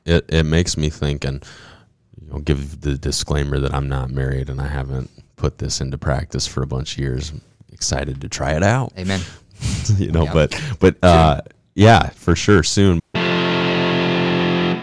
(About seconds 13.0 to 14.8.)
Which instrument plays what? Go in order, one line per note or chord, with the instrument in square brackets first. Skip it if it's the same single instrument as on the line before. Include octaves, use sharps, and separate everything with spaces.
[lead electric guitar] F3 A3